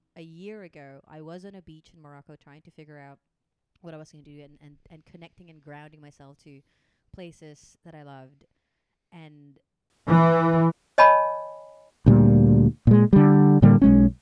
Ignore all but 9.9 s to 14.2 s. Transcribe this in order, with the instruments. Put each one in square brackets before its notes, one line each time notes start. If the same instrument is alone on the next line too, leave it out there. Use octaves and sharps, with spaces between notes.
[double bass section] E3
[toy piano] C#5 D#5 G#5 A5 B5
[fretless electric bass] D2 A#2 G3
A#2 G#3
D3 G3
A2 D3 G3 A#3
B1 G#3 C#4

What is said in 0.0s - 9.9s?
a year ago I was on a beach in Morocco trying to figure out what I was going to do and, and and connecting and grounding myself to places that I loved, and